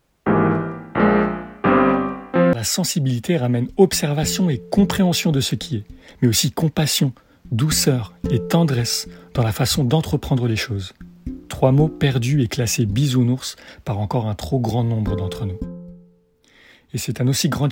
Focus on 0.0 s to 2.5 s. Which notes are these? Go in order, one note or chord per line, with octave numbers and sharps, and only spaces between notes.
G#1 G#2 E3 A#3 G4
A#1 A#2 F3 G#3
G1 G2 G3 C4 G4
F3 C4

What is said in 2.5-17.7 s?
la sensibilité ramène observation et compréhension de ce qui est, mais aussi compassion, douceur et tendresse dans la façon d'entreprendre les choses. Trois mots perdus et classés bisounours par encore un trop grand nombre d'entre nous. Et c'est un aussi grand